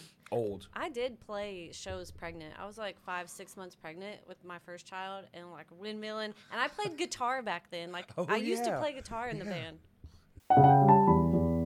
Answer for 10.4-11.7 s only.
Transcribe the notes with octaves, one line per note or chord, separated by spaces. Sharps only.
F#5
C#3
F#5
G5
G3
A5
E2 B5
E2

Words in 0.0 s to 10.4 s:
old. I did play shows pregnant. I was like five, six months pregnant with my first child and like windmilling. And I played guitar back then. Like Oh, I used to play guitar in the band.